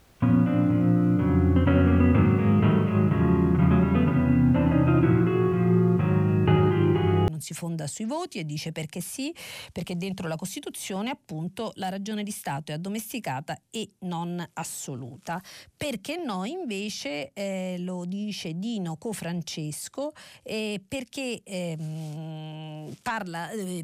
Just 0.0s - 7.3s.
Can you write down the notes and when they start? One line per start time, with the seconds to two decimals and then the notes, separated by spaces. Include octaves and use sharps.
0.22 A#2 F3 B3 C#4
0.46 C4 D4
0.70 A#2 F3
1.19 F2 C#3 F#3
1.56 C4
1.66 F2 C#3 F#3 B3 C#4
1.87 A#3
2.00 B3
2.14 G#2 D#3 F#3 A#3 C4
2.39 G#3 A#3
2.62 G#2 D#3 F#3 G3 A3
2.87 F#3 G#3
3.10 E2 C#3 F3 F#3 G#3
3.55 F#3
3.59 E2 C#3 F3 G3
3.71 F#3 G#3
3.83 G3
3.95 A3 B3
4.07 E2 C3 E3 B3 C#4
4.54 E2 C3 E3 C4 D4
4.71 C#4 D#4
4.87 D#4 F4
5.03 A#2 F3 E4 F#4
5.27 F#4 G#4
5.51 A#2 F3
5.99 G#2 D#3 F#3
6.47 G#2 D#3 F#3 F#4 G#4
6.71 F4 G4
6.95 G2 E3 F#4 G#4